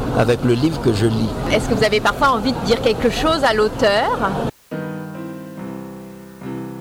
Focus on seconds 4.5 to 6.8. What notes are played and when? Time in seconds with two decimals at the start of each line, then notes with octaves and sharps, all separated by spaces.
4.71 G2 D#3 B3 D#4
5.15 C4 E4
5.57 C2 C3 E3
6.41 C2 C3 E3